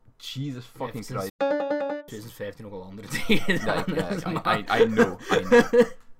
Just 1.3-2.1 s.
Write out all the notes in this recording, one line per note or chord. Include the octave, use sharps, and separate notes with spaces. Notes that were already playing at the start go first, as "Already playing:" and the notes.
C#4
D4
C#4
D4
C#4
D4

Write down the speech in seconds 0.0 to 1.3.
Jesus fucking sinds Christ.